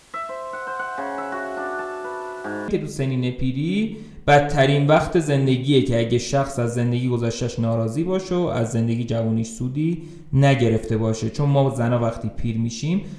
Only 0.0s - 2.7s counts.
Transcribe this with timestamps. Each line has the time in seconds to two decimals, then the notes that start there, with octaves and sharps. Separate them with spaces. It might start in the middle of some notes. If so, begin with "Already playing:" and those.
0.14 E5
0.29 C5
0.53 F#5
0.67 C5
0.79 F#5
0.98 C#3
1.18 E5
1.32 F#4
1.57 D4
1.79 A5
2.04 B4
2.44 G#2